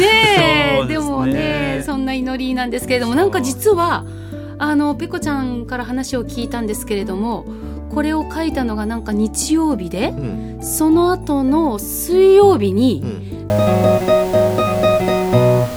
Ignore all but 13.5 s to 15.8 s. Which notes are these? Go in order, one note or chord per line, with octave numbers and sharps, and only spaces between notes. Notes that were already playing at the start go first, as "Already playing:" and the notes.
Already playing: G#2
D#5
F#3
D#5
F#3
D#5
G#2 D#5
D#5
F#3
D#5
F#3
D#5
B2 D#5